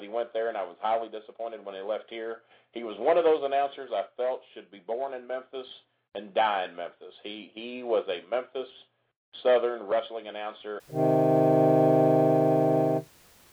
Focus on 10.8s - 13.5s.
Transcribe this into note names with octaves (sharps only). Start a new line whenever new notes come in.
C3 D#3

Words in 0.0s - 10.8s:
he went there, and I was highly disappointed when he left here. He was one of those announcers I felt should be born in Memphis and die in Memphis. He he was a Memphis Southern wrestling announcer,